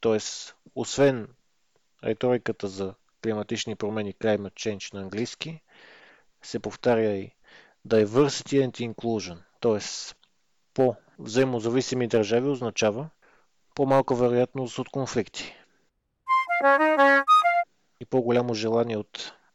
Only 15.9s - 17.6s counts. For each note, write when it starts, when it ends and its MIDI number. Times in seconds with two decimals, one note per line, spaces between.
16.27 16.43 84
16.48 16.61 77
16.61 16.76 61
16.78 16.94 63
16.95 17.16 61
17.28 17.40 87
17.42 17.58 77